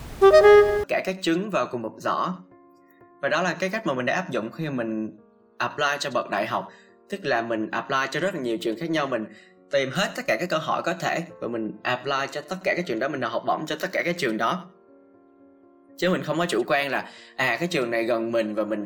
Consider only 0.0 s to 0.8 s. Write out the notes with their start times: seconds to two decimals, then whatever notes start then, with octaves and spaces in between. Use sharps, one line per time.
0.21 G4
0.32 D#5
0.42 G#4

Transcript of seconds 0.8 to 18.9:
cả các trứng vào cùng một giỏ. Và đó là cái cách mà mình đã áp dụng khi mình apply cho bậc đại học. Tức là mình apply cho rất là nhiều trường khác nhau, mình tìm hết tất cả các cơ hội có thể và mình apply cho tất cả các trường đó, mình học bổng cho tất cả các trường đó. Chứ mình không có chủ quan là à cái trường này gần mình và mình